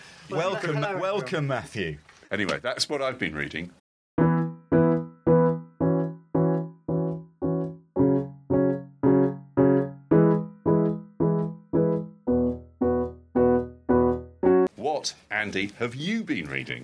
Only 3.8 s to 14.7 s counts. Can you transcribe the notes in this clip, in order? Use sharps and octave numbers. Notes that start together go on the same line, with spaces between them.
E3 B3 E4 B4
E3 B3 E4 B4
E3 B3 E4 B4
E3 C#4 F#4
E3 C#4 F#4
E3 C#4 F#4
E3 C#4 F#4
C#3 F#3 C#4
C#3 F#3 C#4
C#3 F#3 C#4
C#3 F#3 C#4
E3 G#3 E4 B4
E3 G#3 E4 B4
E3 G#3 E4 B4
E3 G#3 E4 B4
E2 B2 B3 F#4 B4
E2 B2 B3 F#4 B4
E2 B2 B3 F#4 B4
E2 B2 B3 F#4 B4
F#3 C#4 F#4